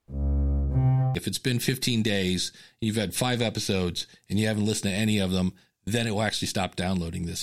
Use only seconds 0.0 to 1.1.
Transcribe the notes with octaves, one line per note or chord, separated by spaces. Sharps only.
C#2
C3